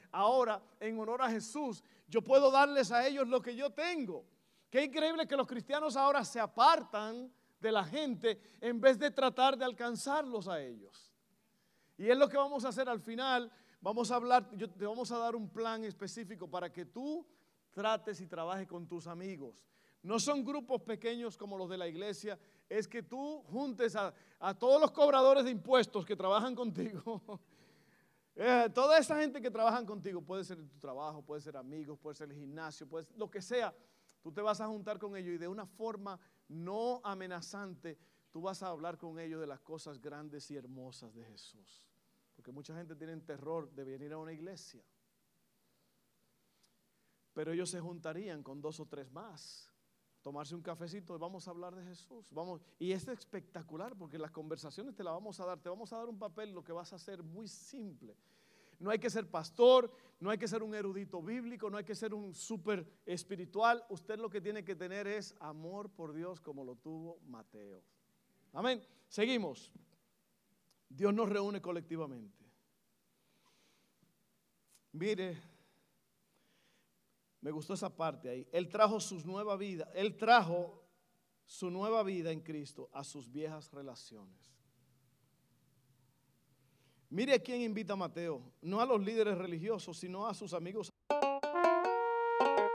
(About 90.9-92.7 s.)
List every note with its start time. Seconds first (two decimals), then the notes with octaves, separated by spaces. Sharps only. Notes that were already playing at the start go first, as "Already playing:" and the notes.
91.10 D4
91.22 C#4
91.43 D4
91.54 F4
91.64 E4
91.84 F#4 A#4
92.40 C4
92.45 C#4
92.57 G#3